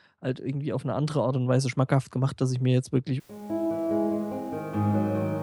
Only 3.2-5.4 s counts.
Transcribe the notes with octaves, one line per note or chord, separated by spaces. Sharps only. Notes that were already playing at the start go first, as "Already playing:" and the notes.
G#3
E4
E3
G#3
G#3
C4
D#3
G#2
F#3
D#3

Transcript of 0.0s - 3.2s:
halt irgendwie auf eine andere Art und Weise schmackhaft gemacht, dass ich mir jetzt wirklich